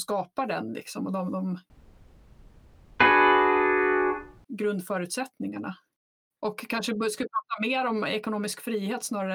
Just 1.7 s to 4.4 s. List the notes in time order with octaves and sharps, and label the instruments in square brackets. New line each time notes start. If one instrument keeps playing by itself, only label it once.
[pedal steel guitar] D4 F#4 G#4 B4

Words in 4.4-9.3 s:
grundförutsättningarna. Och kanske skulle prata mer om ekonomisk frihet snarare